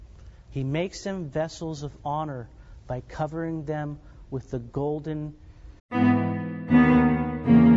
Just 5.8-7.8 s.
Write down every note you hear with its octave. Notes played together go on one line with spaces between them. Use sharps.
G#2 E3 B3
D#2 D#3 B3
E2 C#3 A#3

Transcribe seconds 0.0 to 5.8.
He makes them vessels of honor by covering them with the golden